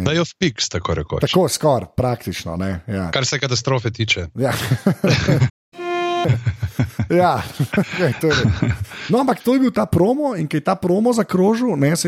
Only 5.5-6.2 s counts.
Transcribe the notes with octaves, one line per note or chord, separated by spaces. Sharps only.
F4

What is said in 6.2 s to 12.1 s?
ja. Okay, to je res. no, ampak to je bil ta promo in ki je ta promo zakrožil, ne, se